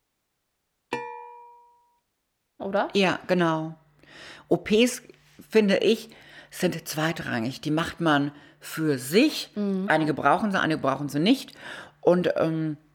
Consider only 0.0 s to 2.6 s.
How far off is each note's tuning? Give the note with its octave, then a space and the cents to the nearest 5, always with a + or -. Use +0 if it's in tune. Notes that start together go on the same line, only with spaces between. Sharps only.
A#4 +45 A5 +0